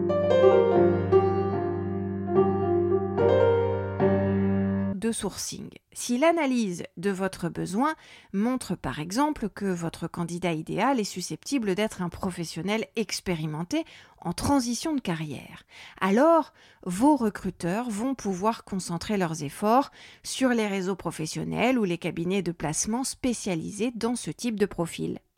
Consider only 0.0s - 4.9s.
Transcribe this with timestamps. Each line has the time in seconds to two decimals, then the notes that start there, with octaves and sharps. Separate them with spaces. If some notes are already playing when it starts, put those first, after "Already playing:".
Already playing: G2 F3
0.09 D5
0.23 D5
0.30 C5
0.43 G4
0.51 A#4
0.71 G2 F3 F4
1.12 G4
1.53 G2 F3 F4
2.27 F4
2.36 G2 F3 G4
2.62 F4
2.91 G4
3.18 G2 G3 A#4
3.29 C5
3.40 A#4
4.00 G2 G3